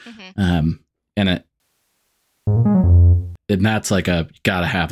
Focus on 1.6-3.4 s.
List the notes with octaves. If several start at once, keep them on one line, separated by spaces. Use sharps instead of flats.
G#2
A#2
G#3
F#3
F2